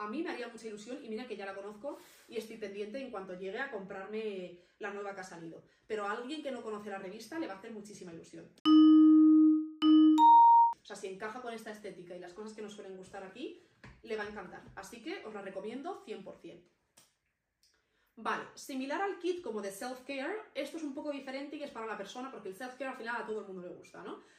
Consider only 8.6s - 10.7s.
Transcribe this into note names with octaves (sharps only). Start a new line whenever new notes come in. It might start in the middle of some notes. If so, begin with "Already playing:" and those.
D#4
D#4
A#5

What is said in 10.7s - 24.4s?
O sea, si encaja con esta estética y las cosas que nos suelen gustar aquí, le va a encantar. Así que os la recomiendo 100%. Vale, similar al kit como de self-care, esto es un poco diferente y es para la persona, porque el self-care al final a todo el mundo le gusta, ¿no?